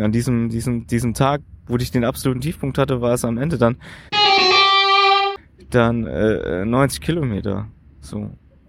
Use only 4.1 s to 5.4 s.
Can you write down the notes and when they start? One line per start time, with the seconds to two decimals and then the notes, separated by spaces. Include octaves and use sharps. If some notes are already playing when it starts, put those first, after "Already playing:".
4.13 G#4
4.25 G4
4.38 F#4
4.51 G4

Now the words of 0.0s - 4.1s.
An diesem, diesem, diesem Tag, wo ich den absoluten Tiefpunkt hatte, war es am Ende dann,